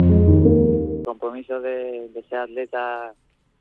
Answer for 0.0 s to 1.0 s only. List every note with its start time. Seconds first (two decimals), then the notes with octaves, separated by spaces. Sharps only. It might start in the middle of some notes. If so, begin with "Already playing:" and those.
Already playing: F2
0.09 G#3
0.28 D#2
0.45 A#3